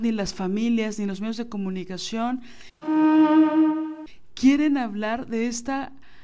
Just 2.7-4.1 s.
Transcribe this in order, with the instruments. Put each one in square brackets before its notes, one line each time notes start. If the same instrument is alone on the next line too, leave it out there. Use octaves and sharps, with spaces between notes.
[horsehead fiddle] D#4